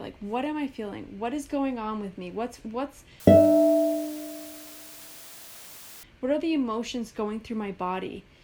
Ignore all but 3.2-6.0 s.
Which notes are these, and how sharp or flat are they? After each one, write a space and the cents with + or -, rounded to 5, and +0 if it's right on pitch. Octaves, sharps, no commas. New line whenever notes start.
D#4 -45 E5 +0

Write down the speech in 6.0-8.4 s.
what are the emotions going through my body?